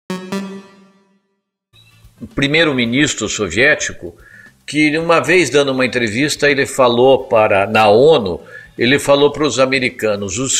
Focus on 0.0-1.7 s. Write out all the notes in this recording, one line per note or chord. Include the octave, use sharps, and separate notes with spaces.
F#3
G3